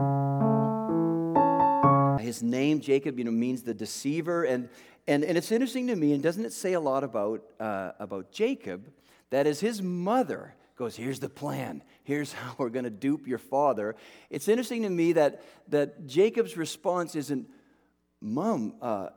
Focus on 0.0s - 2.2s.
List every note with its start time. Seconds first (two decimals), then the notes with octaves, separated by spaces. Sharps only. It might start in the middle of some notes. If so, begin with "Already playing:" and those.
Already playing: C#3
0.40 A3
0.89 E3
1.35 C#4 A5
1.60 A5
1.83 C#3 C#6